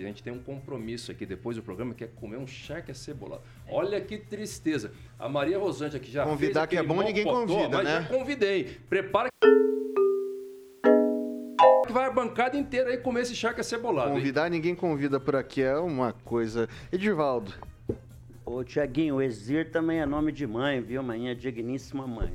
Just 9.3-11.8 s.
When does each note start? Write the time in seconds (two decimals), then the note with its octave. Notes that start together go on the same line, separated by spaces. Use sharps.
9.42 C4 G#4 A4
9.96 G4
10.84 B3 D4 G#4 B4 D#5
11.59 C5 D#5 E5 G5 G#5 B5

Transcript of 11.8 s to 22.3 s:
que vai a bancada inteira aí comer esse charque acebolado. hein? Convidar, ninguém convida por aqui, é uma coisa. Edivaldo. Ô, Tiaguinho, o Exir também é nome de mãe, viu? Minha digníssima mãe.